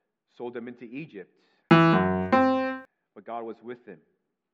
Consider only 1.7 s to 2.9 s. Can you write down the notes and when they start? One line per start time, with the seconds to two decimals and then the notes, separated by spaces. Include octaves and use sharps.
1.71 E3
1.93 F#2
2.32 C4